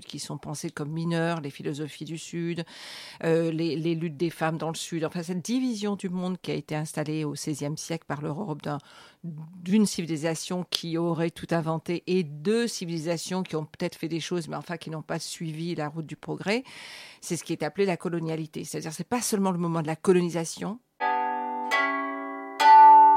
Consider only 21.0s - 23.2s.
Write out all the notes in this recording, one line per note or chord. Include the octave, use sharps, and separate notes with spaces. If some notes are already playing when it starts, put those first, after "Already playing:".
Already playing: B3 D4 G4 G#5
C#4 E4 G4
D4 G4 A5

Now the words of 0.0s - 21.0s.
qui sont pensés comme mineurs, les philosophies du Sud, euh, les, les, luttes des femmes dans le Sud. Enfin, cette division du monde qui a été installée au XVIe siècle par l'Europe d'une civilisation qui aurait tout inventé et deux civilisations qui ont peut-être fait des choses, mais enfin qui n'ont pas suivi la route du progrès, c'est ce qui est appelé la colonialité. C'est-à-dire, c'est pas seulement le moment de la colonisation,